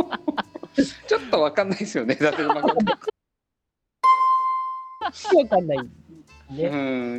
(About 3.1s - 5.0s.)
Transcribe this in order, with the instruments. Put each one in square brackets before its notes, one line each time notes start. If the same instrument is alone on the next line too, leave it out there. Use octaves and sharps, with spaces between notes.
[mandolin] C6